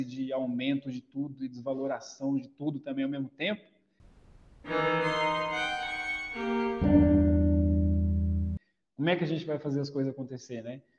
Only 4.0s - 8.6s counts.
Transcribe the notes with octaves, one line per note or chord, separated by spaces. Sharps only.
D#3 E3
D#4 C6
F#5 G5
C#6
A#3 G4
E2 G2 A#3 D4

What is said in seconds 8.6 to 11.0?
como é que a gente vai fazer as coisas acontecer, né?